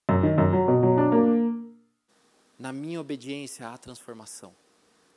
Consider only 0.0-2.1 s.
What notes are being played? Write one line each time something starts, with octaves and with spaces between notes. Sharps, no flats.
F#2
D#3
F#2
F#3
B2
F#3
D4
A#3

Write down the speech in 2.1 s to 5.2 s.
na minha obediência há transformação.